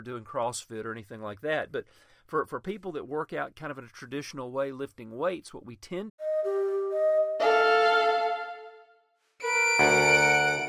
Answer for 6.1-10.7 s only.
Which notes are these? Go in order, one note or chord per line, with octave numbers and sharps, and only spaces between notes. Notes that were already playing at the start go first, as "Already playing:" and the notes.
D#5
G4
D#5
A4 F5
A#4 B4 D7
D2 F#5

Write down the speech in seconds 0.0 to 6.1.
are doing crossfit or anything like that but for, for people that work out kind of in a traditional way lifting weights what we tend